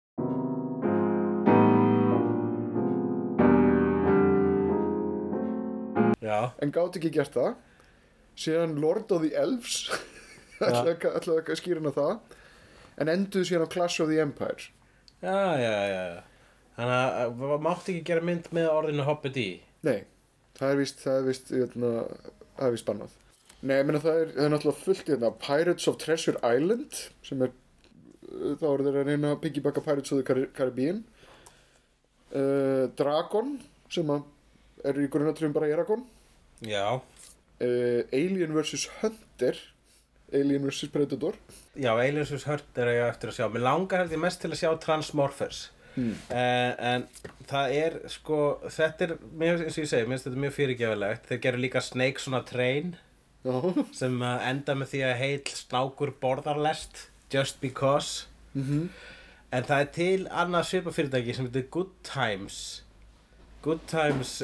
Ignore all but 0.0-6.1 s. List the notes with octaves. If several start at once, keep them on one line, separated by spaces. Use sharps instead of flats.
C3 D#3 F#3 B3 E4
G#2 F3 G#3 C4
A2 E3 G3 B3 D#4
A#2 F#3 A#3 D4 F4
C3 F3 G#3 B3
E2 B2 G3 A#3 D4
F2 D3 G3
F3 G#3 C4 D#4 G#4
F#3 A3 C4
A#2 F3 G#3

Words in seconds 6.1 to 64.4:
já, en gátt ekki gert það síðan Lord of the Elves. Ætlaðu að- skýra hana það. En enduðu síðan á Clash of the Empire já, já, já. Þannig að að- mátti ekki gera mynd með orðinu Hobbit í. Nei, það er vist, það er vist, jötna, það er vist bannað. Nei, ég meina það er, það er náttúrulega fullt hérna, Pirates of Treasure Island, sem er, uh, þá eru þeir að reyna piggybacka Pirates of the Car Caribbean. Uh, Dragon, sem að er í grunnatrjum bara Eragon. já, Uh, Alien vs. Hunter, Alien vs Predator Já, Aliens vs. Hurt er ég eftir að sjá Mér langar held ég mest til að sjá Transmorphers mm. En það er sko Þetta er, mér, eins og ég segi, mér finnst þetta mjög fyrirgefilegt Þeir gerðu líka Snake svona train sem uh, enda með því að heil snákur borðarlest just because Mhm. en það er til annað svipafyrirtæki sem heitir Good Times Good Times